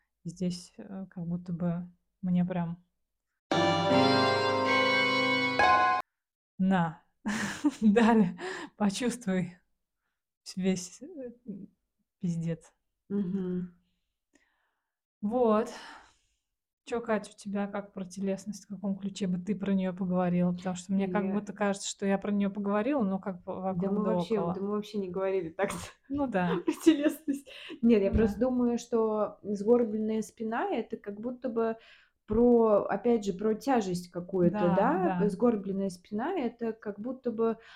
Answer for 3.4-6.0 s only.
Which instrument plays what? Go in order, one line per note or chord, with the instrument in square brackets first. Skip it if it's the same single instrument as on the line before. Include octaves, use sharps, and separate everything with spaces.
[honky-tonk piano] G2 E3 F3 [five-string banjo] G3 [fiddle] D5
[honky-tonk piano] G#2 C3 C4 [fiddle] A#3 F5 [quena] C5
[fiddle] B4 C#6
[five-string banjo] F#5 G#5 [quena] C6 [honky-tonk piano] D#7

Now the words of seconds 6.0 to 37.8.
на, дали, почувствуй вс весь, э, пиздец. Мгм. Вот. Чё, Кать, у тебя как про телесность? В каком ключе бы ты про неё поговорила? Потому что мне как Я будто кажется, что я про неё поговорила, но как бы Да вокруг мы да вообще да около. мы вообще не говорили так-то Ну да. про телесность. Нет, я Ну просто да. думаю, что сгорбленная спина- это как будто бы про, опять же, про тяжесть какую-то, Да, да. да. Сгорбленная спина- это как будто бы